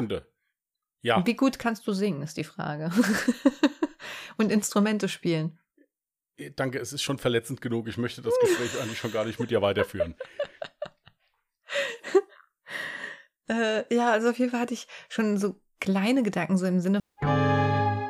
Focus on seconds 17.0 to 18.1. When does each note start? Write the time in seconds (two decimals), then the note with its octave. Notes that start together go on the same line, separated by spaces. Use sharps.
17.22 G#2 D3 C4 G#4 D5 G#5